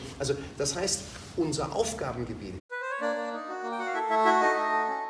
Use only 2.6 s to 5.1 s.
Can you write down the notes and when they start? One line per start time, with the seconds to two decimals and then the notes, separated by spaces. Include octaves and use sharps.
2.71 B4
2.81 C5
2.90 C#5
3.01 A#3 D4 D5
3.16 A#3
3.33 D#4
3.48 F#4
3.63 A#3
3.72 G5
3.79 F#4 F#5
3.86 F5
3.94 E4 A4 E5
4.09 A3 E4 E5
4.25 E4 F#4 E5
4.41 D#4 A4 D#5
4.57 A3
4.72 A4
4.88 C#4